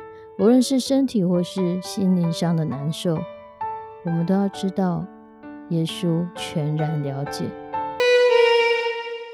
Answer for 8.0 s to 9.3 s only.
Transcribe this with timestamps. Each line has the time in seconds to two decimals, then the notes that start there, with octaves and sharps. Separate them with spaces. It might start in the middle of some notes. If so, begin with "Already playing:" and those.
Already playing: B4
8.31 A#4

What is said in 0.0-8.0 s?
无论是身体或是心灵上的难受，我们都要知道。耶稣全然了解，